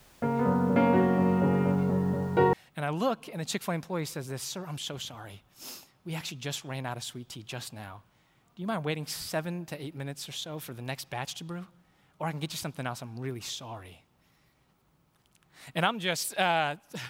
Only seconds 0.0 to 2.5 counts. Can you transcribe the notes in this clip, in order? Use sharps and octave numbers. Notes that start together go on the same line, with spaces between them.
C#3 A#3
B3
F#2
F#2
A#3 C#4
F#2 F#4 A#4
F#2
C#3
F#2
F#2
F#2
C#3 F#4 A#4